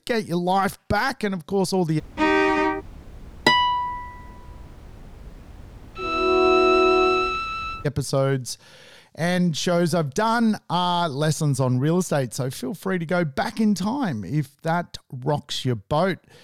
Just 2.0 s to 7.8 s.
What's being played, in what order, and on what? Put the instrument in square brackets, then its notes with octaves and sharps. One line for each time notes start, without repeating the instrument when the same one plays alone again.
[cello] D#4 G4
[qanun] B5
[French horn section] B3 E4 F#4 [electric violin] E6